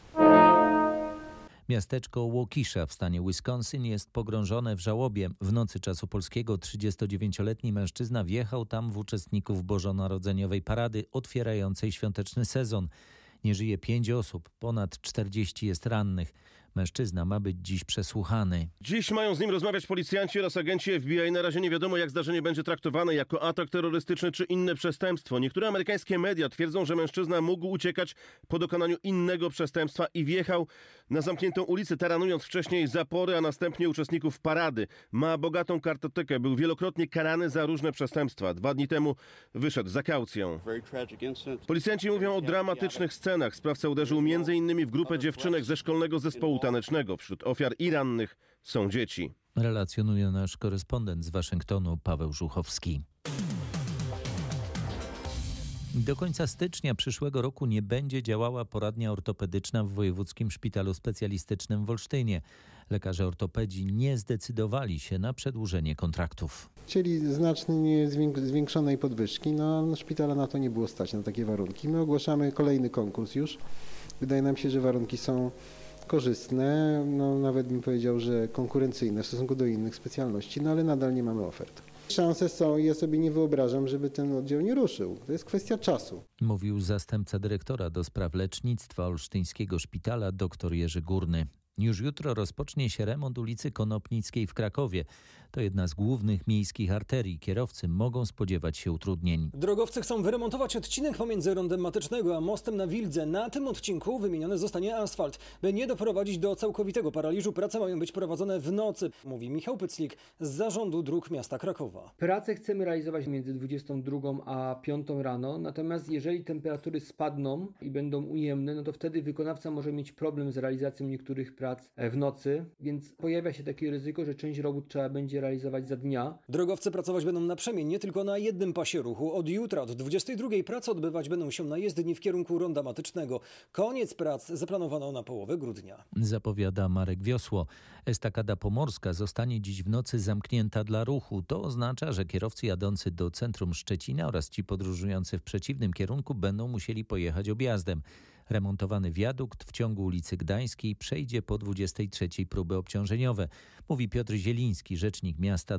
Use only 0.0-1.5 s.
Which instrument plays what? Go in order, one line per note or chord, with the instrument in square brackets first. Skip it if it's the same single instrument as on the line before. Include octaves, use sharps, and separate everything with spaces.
[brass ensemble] A2 F3 A3 D#4